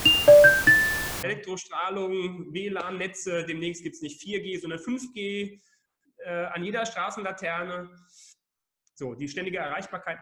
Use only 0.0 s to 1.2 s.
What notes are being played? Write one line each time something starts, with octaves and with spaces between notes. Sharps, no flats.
F7
D5
G6
A6